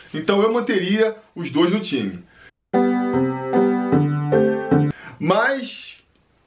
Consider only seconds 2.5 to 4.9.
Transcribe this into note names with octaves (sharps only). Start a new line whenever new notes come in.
G3 B3
C3
G3 B3
D3
A3 C4 G4
D3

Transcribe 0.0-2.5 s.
então eu manteria os dois no time.